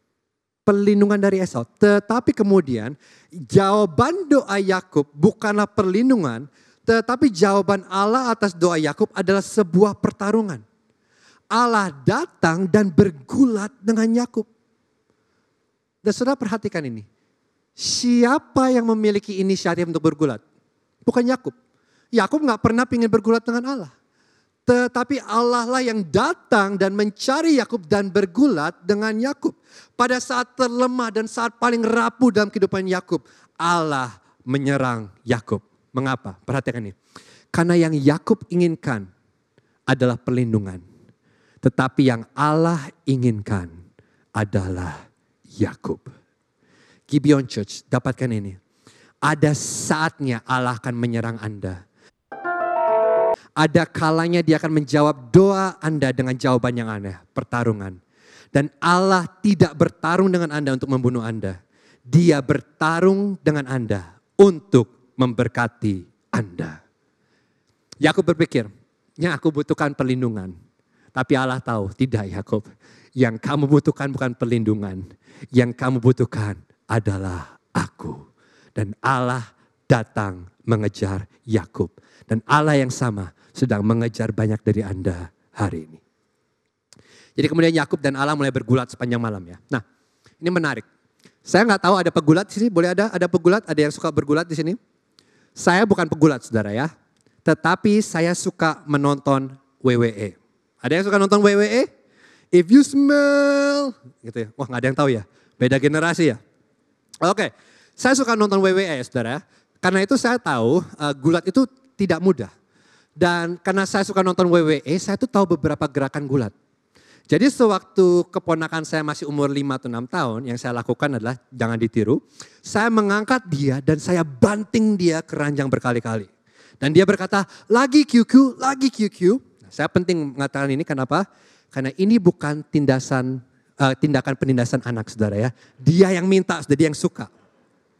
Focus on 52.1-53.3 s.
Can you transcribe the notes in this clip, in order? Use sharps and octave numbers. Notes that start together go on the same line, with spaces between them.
G5
F4
E5
A#5
A3
B4
F#3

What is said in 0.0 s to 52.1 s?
perlindungan dari Esau. Tetapi kemudian jawaban doa Yakub bukanlah perlindungan, tetapi jawaban Allah atas doa Yakub adalah sebuah pertarungan. Allah datang dan bergulat dengan Yakub. Dan saudara perhatikan ini. Siapa yang memiliki inisiatif untuk bergulat? Bukan Yakub. Yakub nggak pernah ingin bergulat dengan Allah. Tetapi Allah lah yang datang dan mencari Yakub dan bergulat dengan Yakub. Pada saat terlemah dan saat paling rapuh dalam kehidupan Yakub, Allah menyerang Yakub. Mengapa? Perhatikan ini. Karena yang Yakub inginkan adalah perlindungan. Tetapi yang Allah inginkan adalah Yakub. Gibeon Church, dapatkan ini. Ada saatnya Allah akan menyerang Anda